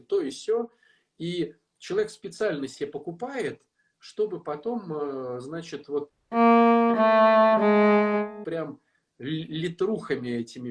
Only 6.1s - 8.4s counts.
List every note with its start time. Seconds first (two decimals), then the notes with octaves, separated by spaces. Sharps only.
6.33 A#3
6.96 A3
7.59 G#3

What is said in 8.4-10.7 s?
прям литрухами этими